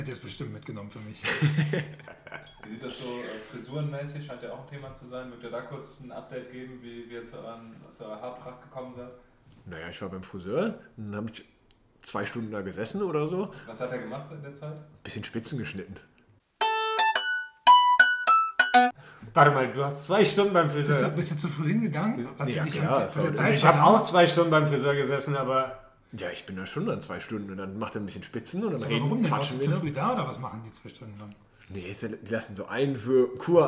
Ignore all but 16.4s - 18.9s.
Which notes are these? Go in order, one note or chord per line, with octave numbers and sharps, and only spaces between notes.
A4
A5
F#6
B5
F#6
E6
F#6
B3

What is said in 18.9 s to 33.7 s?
Warte mal, du hast zwei Stunden beim Bist du, Friseur. bist du zu früh hingegangen? Hast Ja, klar, also Ich habe auch zwei Stunden beim Friseur gesessen, aber Ja, ich bin da schon dann zwei Stunden und dann macht er ein bisschen Spitzen und dann warum reden, denn? Warst quatschen wir. zu noch. früh da oder was machen die zwei Stunden lang? Nee, die lassen so einwirken, Kur